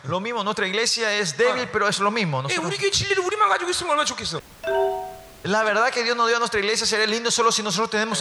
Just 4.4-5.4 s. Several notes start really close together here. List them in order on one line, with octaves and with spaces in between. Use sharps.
E5 G4 A#5 F#5